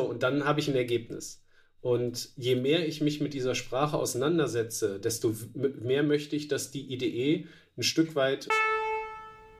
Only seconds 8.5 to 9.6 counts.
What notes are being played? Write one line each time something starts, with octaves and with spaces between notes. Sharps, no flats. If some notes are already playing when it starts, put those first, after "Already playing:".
Already playing: A4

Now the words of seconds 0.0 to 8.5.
und dann habe ich ein Ergebnis. Und je mehr ich mich mit dieser Sprache auseinandersetze, desto mehr möchte ich, dass die IDE ein Stück weit